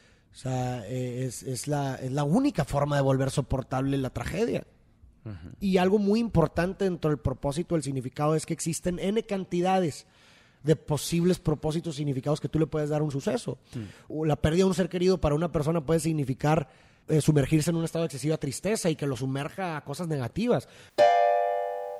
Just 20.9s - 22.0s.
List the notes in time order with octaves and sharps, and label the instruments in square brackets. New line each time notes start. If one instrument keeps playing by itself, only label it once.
[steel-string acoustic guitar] B4 D5 F5 G5 G#5